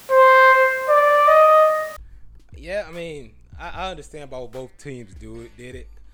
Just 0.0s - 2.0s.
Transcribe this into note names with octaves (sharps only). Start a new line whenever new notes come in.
C5
D5
D#5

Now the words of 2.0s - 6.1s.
Yeah, I mean, I, I understand about both teams do it, did it.